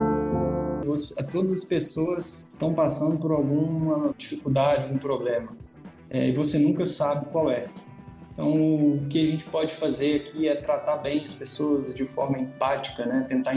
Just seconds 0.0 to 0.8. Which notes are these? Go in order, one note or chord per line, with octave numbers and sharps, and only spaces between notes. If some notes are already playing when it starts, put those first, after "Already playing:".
Already playing: D2 D3 F3 A3
D2 D3 F3